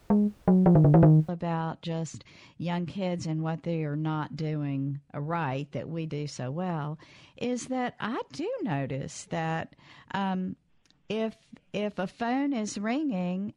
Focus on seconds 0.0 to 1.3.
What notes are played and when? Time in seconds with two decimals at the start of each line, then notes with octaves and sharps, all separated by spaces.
0.10 G#3
0.48 F#3
0.66 F3
0.75 D#3
0.84 D3
0.94 E3
1.03 D#3